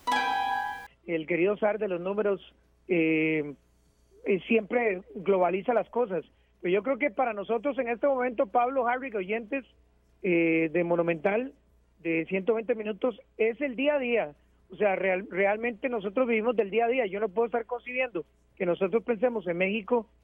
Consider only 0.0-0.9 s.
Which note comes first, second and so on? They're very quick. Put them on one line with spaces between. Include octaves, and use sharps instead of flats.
B5 G#5 G5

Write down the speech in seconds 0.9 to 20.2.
el querido Sar de los números eh, eh, siempre globaliza las cosas. Pero yo creo que para nosotros en este momento, Pablo, Harry, oyentes eh, de Monumental, de 120 minutos, es el día a día. O sea, real, realmente nosotros vivimos del día a día. Yo no puedo estar concibiendo que nosotros pensemos en México